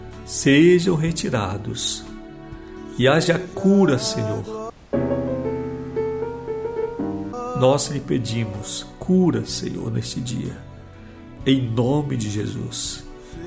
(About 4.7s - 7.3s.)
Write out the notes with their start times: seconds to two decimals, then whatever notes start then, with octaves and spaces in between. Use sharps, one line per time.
4.93 E2 C3 E3 C#5
5.10 C#5
5.27 C5
5.45 A4
5.96 A4
6.22 A#4
6.48 A4
6.65 A#4
6.76 A4
6.82 A#4
6.99 G2 D#3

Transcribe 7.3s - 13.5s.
Nós lhe pedimos cura, Senhor, neste dia, em nome de Jesus.